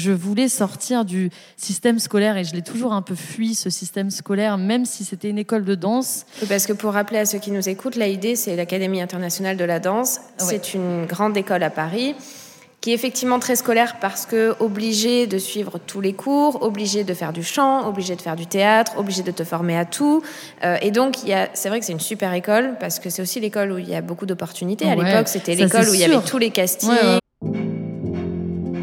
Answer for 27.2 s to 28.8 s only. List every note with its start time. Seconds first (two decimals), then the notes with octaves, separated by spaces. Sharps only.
27.42 A2 E3 G3 C4
28.02 F1 F2 C3 F3
28.63 F3 C4